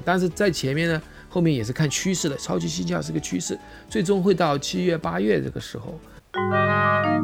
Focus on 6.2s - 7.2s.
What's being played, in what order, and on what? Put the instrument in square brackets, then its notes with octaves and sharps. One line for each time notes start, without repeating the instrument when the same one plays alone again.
[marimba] G#2 G3 F#4
[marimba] D3 [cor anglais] G4 [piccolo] D#5
[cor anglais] G#3
[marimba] D6
[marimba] F3 A#3 D#4 [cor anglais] F5